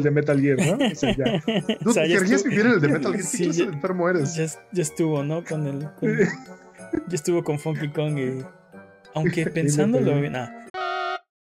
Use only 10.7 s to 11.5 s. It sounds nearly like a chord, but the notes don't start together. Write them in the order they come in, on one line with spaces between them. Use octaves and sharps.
F#4 D#5 F5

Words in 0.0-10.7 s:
de Metal Gear, ¿no? O sea, ya. Dude, O sea, ya ¿Querías estuvo- vivir en el de Metal Gear? ¿Qué Sí, ya- enfermo eres? Ya, ya estuvo, ¿no? Con el. con- ya estuvo con Funky Kong y. Aunque pensándolo nah.